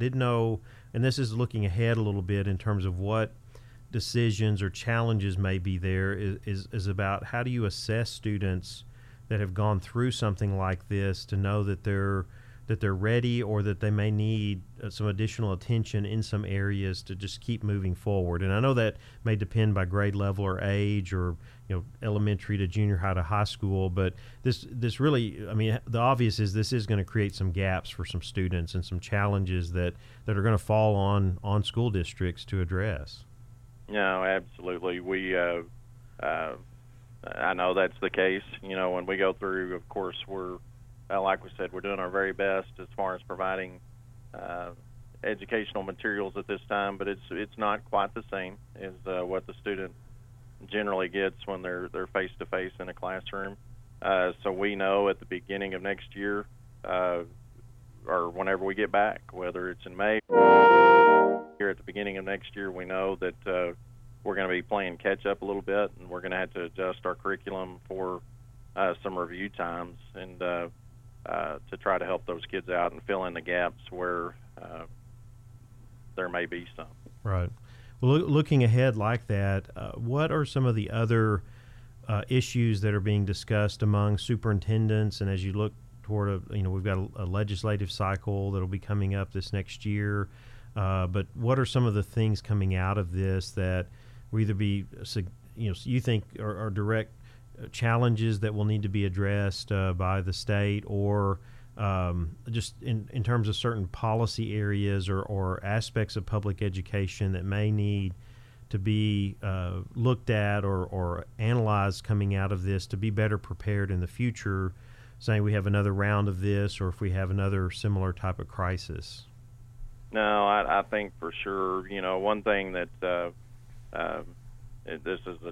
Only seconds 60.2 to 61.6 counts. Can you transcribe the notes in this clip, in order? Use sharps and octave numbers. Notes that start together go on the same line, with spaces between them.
F2 D3 G3 A#3 A#4
C2 C3 F3
D#2 D#3 G3 A#3